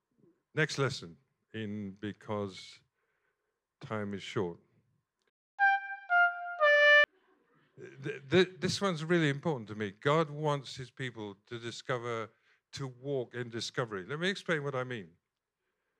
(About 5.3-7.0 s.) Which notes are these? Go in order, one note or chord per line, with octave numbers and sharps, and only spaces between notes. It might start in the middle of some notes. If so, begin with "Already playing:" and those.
G5
F5
D5